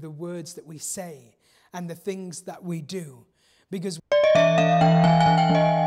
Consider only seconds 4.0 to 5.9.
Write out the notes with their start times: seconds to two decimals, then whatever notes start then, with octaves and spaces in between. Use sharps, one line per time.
4.12 D5
4.24 D#5
4.35 E3 E5
4.58 E3 F5
4.81 E3 G5
5.04 E3 G#5
5.20 G#5
5.26 E3
5.38 G5
5.50 E3
5.55 D#5